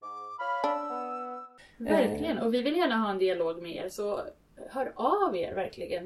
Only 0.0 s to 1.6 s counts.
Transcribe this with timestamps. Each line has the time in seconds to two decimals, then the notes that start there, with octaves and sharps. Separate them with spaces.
0.03 G#2 D6
0.39 C#5 F5 B5 F6
0.64 D4 E6
0.91 B3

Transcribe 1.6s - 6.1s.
Verkligen, och vi vill gärna ha en dialog med er så hör av er verkligen.